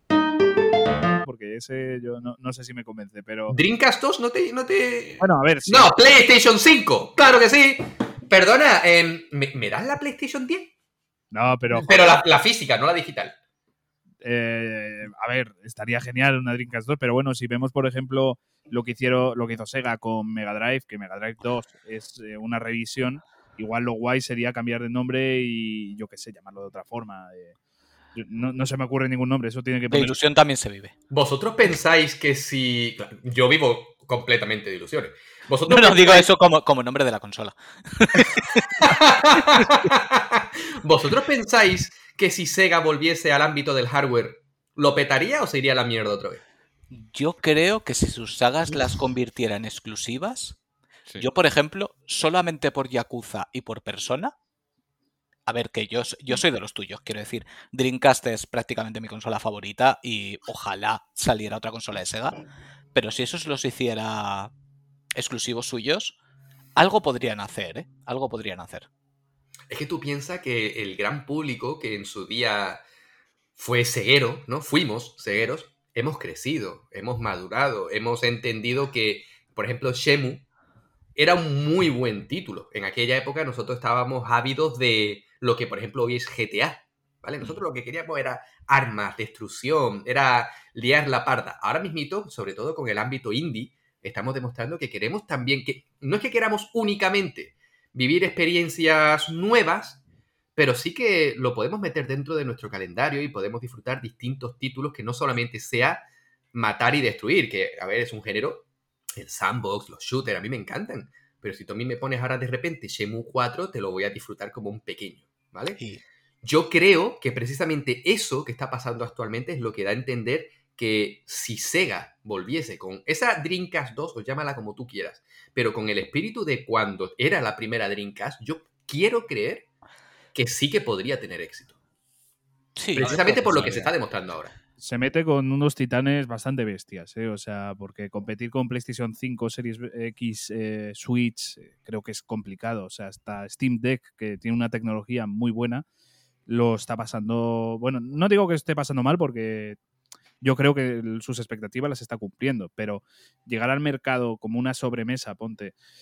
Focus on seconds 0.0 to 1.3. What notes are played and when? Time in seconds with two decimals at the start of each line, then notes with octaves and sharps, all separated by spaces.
0.10 D#4
0.40 G4
0.57 A4
0.73 F5
0.86 D2
1.03 F3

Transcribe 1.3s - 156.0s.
Porque ese yo no, no sé si me convence, pero... Dreamcast 2 no te... No, te... Bueno, a ver, sí. no PlayStation 5. Claro que sí. Perdona, em, ¿me, me das la PlayStation 10? No, pero... Pero la, la física, no la digital. Eh, a ver, estaría genial una Dreamcast 2, pero bueno, si vemos, por ejemplo, lo que hicieron, lo que hizo Sega con Mega Drive, que Mega Drive 2 es eh, una revisión, igual lo guay sería cambiar de nombre y yo qué sé, llamarlo de otra forma. eh. No, no se me ocurre ningún nombre, eso tiene que De poner. ilusión también se vive. ¿Vosotros pensáis que si... claro, Yo vivo completamente de ilusiones. No, ¿Vosotros no, digo pensáis- eso como, como nombre de la consola. ¿Vosotros pensáis que si Sega volviese al ámbito del hardware, lo petaría o se iría a la mierda otra vez? Yo creo que si sus sagas las convirtiera en exclusivas, Sí. yo, por ejemplo, solamente por Yakuza y por Persona, a ver, que yo, yo soy de los tuyos, quiero decir, Dreamcast es prácticamente mi consola favorita y ojalá saliera otra consola de Sega, pero si esos los hiciera exclusivos suyos, algo podrían hacer, ¿eh? Algo podrían hacer. Es que tú piensas que el gran público que en su día fue ceguero, ¿no? Fuimos cegueros, hemos crecido, hemos madurado, hemos entendido que, por ejemplo, Shemu era un muy buen título. En aquella época nosotros estábamos ávidos de lo que, por ejemplo, hoy es GTA, ¿vale? Nosotros lo que queríamos era armas, destrucción, era liar la parda. Ahora mismito, sobre todo con el ámbito indie, estamos demostrando que queremos también que, no es que queramos únicamente vivir experiencias nuevas, pero sí que lo podemos meter dentro de nuestro calendario y podemos disfrutar distintos títulos que no solamente sea matar y destruir, que a ver, es un género, el sandbox, los shooters, a mí me encantan, pero si tú a mí me pones ahora de repente Shemu 4, te lo voy a disfrutar como un pequeño, ¿vale? Yo creo que precisamente eso que está pasando actualmente es lo que da a entender que si Sega volviese con esa Dreamcast 2, o llámala como tú quieras, pero con el espíritu de cuando era la primera Dreamcast, yo quiero creer que sí que podría tener éxito. sí, Precisamente por lo que se está demostrando ahora. Se mete con unos titanes bastante bestias, ¿eh? O sea, porque competir con PlayStation 5, Series X, eh, Switch, eh, creo que es complicado. O sea, hasta Steam Deck, que tiene una tecnología muy buena, lo está pasando. Bueno, no digo que esté pasando mal porque yo creo que sus expectativas las está cumpliendo, pero llegar al mercado como una sobremesa, ponte,